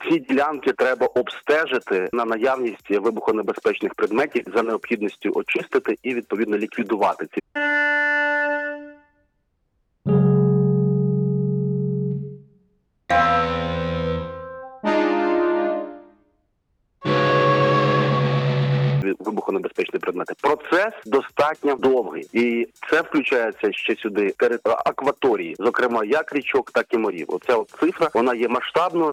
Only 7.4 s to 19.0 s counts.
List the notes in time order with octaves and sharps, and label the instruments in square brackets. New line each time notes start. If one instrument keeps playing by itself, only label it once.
[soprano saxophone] D4
[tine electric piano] C#3 F#3 G#3 G#4
[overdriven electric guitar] E2 [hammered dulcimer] C4 [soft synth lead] B4 [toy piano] F5
[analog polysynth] G#3 D4 D#4 F4
[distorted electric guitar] C#2 D3 [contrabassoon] G#2 [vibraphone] F#4 B4 [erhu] C#5